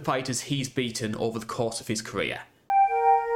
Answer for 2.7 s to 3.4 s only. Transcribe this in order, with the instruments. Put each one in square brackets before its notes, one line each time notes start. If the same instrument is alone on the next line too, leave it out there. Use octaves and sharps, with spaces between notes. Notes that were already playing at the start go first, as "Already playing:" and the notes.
Already playing: [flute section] G5
A#4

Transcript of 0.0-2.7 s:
fighters he's beaten over the course of his career.